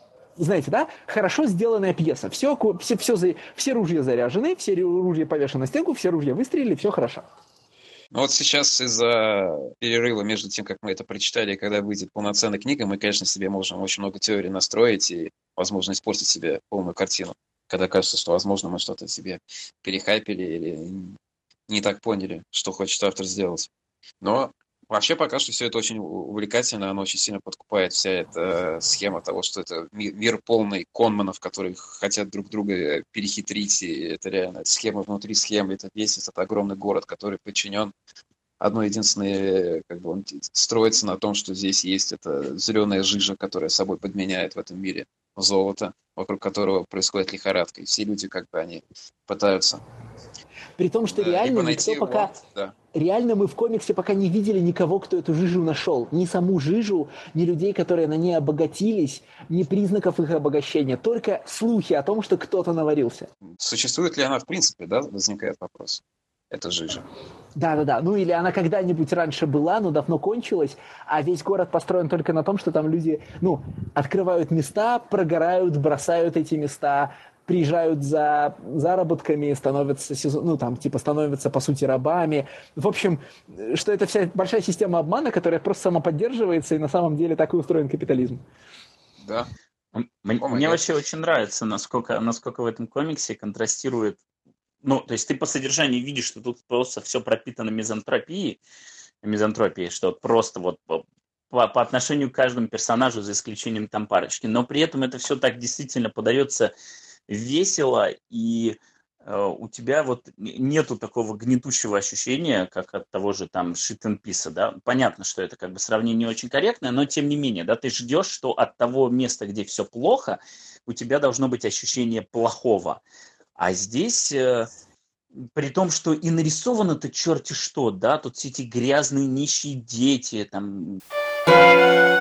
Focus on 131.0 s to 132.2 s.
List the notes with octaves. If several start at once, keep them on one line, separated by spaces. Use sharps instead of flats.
D5
F3 C#4 B4 F5
F#5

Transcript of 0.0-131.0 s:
знаете, да, хорошо сделанная пьеса. Все, все, все, все ружья заряжены, все ружья повешены на стенку, все ружья выстрелили, все хорошо. Ну вот сейчас из-за перерыва между тем, как мы это прочитали, и когда выйдет полноценная книга, мы, конечно, себе можем очень много теорий настроить и, возможно, испортить себе полную картину, когда кажется, что, возможно, мы что-то себе перехайпили или не так поняли, что хочет автор сделать. Но Вообще пока что все это очень увлекательно, оно очень сильно подкупает вся эта схема того, что это мир полный конманов, которые хотят друг друга перехитрить, и это реально схема внутри схемы, это весь этот огромный город, который подчинен одно единственное, как бы он строится на том, что здесь есть эта зеленая жижа, которая собой подменяет в этом мире золото, вокруг которого происходит лихорадка. И все люди, как бы, они пытаются при том, что реально никто пока... Вот, да. Реально мы в комиксе пока не видели никого, кто эту жижу нашел. Ни саму жижу, ни людей, которые на ней обогатились, ни признаков их обогащения. Только слухи о том, что кто-то наварился. Существует ли она в принципе, да, возникает вопрос. Это жижа. Да-да-да. Ну или она когда-нибудь раньше была, но давно кончилась, а весь город построен только на том, что там люди, ну, открывают места, прогорают, бросают эти места, приезжают за заработками, становятся, ну, там, типа, становятся, по сути, рабами. В общем, что это вся большая система обмана, которая просто самоподдерживается, и на самом деле так и устроен капитализм. Да. Мне, мне вообще очень нравится, насколько, насколько в этом комиксе контрастирует ну, то есть ты по содержанию видишь, что тут просто все пропитано мизантропией, мизантропией, что просто вот по, по отношению к каждому персонажу, за исключением там парочки. Но при этом это все так действительно подается весело, и э, у тебя вот нету такого гнетущего ощущения, как от того же там piece, да. Понятно, что это как бы сравнение очень корректное, но тем не менее, да, ты ждешь, что от того места, где все плохо, у тебя должно быть ощущение плохого. А здесь э, при том, что и нарисовано-то черти что, да, тут все эти грязные нищие дети, там,